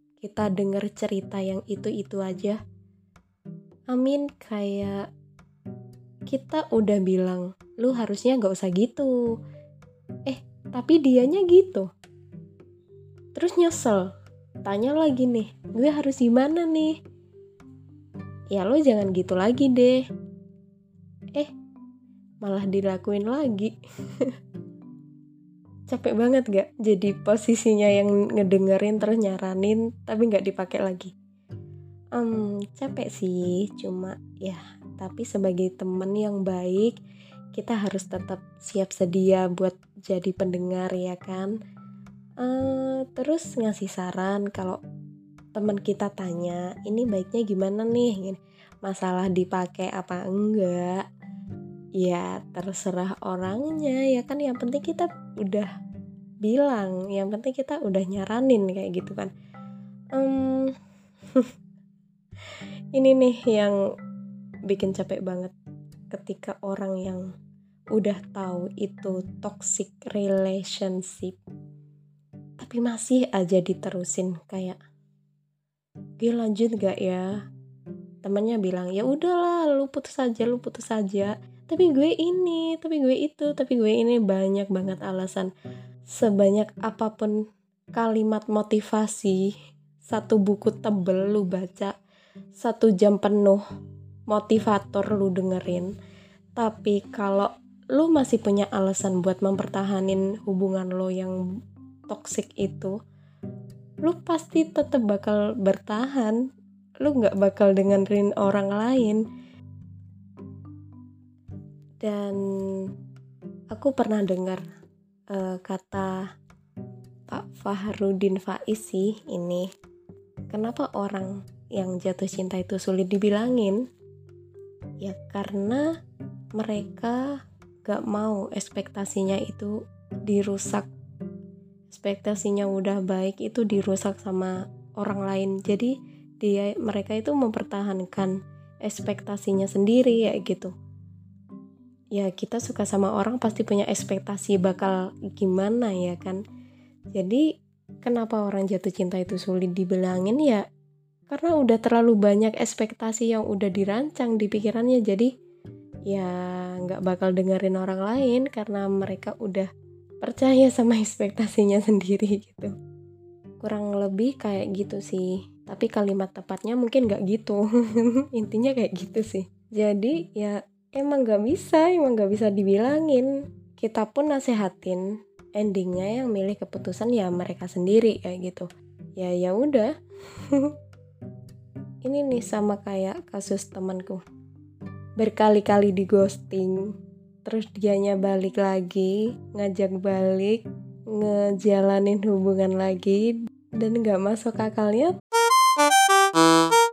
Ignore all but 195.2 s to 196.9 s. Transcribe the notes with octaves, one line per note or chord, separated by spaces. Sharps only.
A#4
C6
D4
G5
G4
E3
A#4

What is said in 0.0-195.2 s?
kita denger cerita yang itu-itu aja. Amin kayak kita udah bilang, lu harusnya gak usah gitu. Eh, tapi dianya gitu. Terus nyesel, tanya lagi nih, gue harus gimana nih? Ya lo jangan gitu lagi deh. Eh, malah dilakuin lagi. capek banget gak jadi posisinya yang ngedengerin terus nyaranin tapi gak dipakai lagi um, capek sih cuma ya tapi sebagai temen yang baik kita harus tetap siap sedia buat jadi pendengar ya kan? Uh, terus ngasih saran kalau teman kita tanya ini baiknya gimana nih? Masalah dipakai apa enggak? Ya terserah orangnya ya kan? Yang penting kita udah bilang yang penting kita udah nyaranin kayak gitu kan? Um, ini nih yang bikin capek banget. Ketika orang yang udah tahu itu toxic relationship tapi masih aja diterusin kayak gue lanjut gak ya? Temannya bilang ya udahlah lu putus aja lu putus aja. Tapi gue ini tapi gue itu tapi gue ini banyak banget alasan. Sebanyak apa pun kalimat motivasi satu buku tebel lu baca satu jam penuh motivator lu dengerin. Tapi kalau lu masih punya alasan buat mempertahanin hubungan lo yang toxic itu lu pasti tetap bakal bertahan. Lu nggak bakal dengerin orang lain. Dan aku pernah dengar uh, kata Pak Fahrudin Faiz ini kenapa orang yang jatuh cinta itu sulit dibilangin ya karena mereka gak mau ekspektasinya itu dirusak. Ekspektasinya udah baik itu dirusak sama orang lain. Jadi dia mereka itu mempertahankan ekspektasinya sendiri ya gitu. Ya kita suka sama orang pasti punya ekspektasi bakal gimana ya kan? Jadi kenapa orang jatuh cinta itu sulit dibilangin? Ya karena udah terlalu banyak ekspektasi yang udah dirancang di pikirannya jadi ya nggak bakal dengerin orang lain karena mereka udah percaya sama ekspektasinya sendiri gitu. Kurang lebih kayak gitu sih tapi kalimat tepatnya mungkin nggak gitu. Intinya kayak gitu sih. Jadi ya emang gak bisa emang gak bisa dibilangin. Kita pun nasehatin endingnya yang milih keputusan ya mereka sendiri kayak gitu. Ya ya udah ini nih sama kayak kasus temanku. Berkali-kali di ghosting terus dianya balik lagi ngajak balik ngejalanin hubungan lagi dan gak masuk akalnya